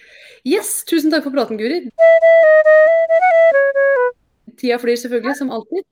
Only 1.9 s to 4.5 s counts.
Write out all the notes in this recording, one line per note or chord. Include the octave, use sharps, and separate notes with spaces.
E5
E5
D#5
D#5
E5
E5
F#5
E5
C#5
C#5
B4